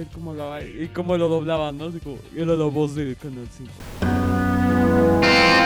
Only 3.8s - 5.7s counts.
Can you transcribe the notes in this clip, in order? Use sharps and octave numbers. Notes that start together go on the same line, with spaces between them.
F#2 B3
E3 G#3
C4 F4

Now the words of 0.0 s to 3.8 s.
ver cómo hablaba y cómo lo doblaban, ¿no? Así como, era la voz de Canal 5